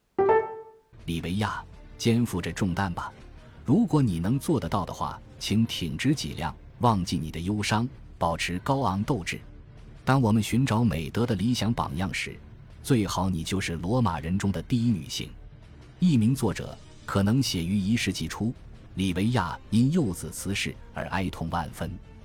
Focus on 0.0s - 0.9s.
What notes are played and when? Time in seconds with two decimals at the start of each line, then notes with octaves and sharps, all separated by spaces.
0.19 G4
0.29 A4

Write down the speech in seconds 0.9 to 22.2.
里维亚，肩负着重担吧。如果你能做得到的话，请挺直脊梁，忘记你的忧伤，保持高昂斗志。当我们寻找美德的理想榜样时，最好你就是罗马人中的第一女性。一名作者可能写于一世纪初，里维亚因幼子辞世而哀痛万分。